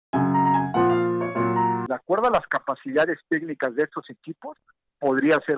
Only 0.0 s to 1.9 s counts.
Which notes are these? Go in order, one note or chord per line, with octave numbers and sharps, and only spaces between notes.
F#2 C#3 F#3 G#5
A#5
A#5
G#5
A#2 F3 F#5
F5
C#5
A#2 F#3 C#5
A#5